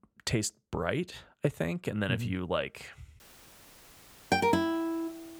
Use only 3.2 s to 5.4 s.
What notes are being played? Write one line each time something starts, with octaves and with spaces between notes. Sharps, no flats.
G5
A#4
E4